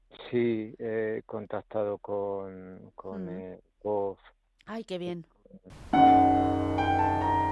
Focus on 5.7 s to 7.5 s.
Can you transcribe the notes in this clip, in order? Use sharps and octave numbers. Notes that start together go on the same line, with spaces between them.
F#1 F#2 D#3 F#5
G5
A5
A#5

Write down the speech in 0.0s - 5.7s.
Sí, he contactado con, con el Ay, qué bien